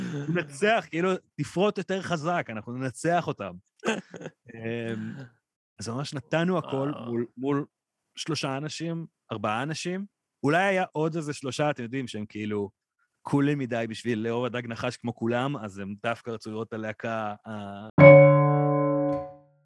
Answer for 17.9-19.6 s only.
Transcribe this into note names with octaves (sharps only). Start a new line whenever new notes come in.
D3 C#5 C#7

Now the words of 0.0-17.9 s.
ננצח, כאילו, תפרוט יותר חזק, אנחנו ננצח אותם. אמ, אז ממש נתנו הכל מול, מול שלושה אנשים, ארבעה אנשים. אולי היה עוד איזה שלושה, אתם יודעים, שהם כאילו קולים מדי בשביל לראות הדג נחש כמו כולם, אז הם דווקא רצו לראות את הלהקה